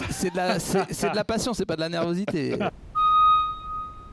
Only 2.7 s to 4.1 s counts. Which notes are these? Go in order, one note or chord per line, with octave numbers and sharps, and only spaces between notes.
D#6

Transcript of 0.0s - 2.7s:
C'est de, la, c'est, c'est de la passion, c'est pas de la nervosité.